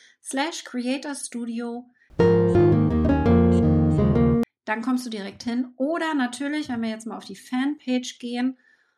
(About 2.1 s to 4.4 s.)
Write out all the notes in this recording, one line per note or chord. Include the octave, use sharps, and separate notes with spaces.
G#2 F3 A#4
G#2 D#3 F4
A#3
D#2 D#3 A#3
D#4
C#4
F2 F3 A#3
F2 D#3
D#2 C#3 F3 G#3
A#3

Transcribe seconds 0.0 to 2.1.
slash Creator Studio,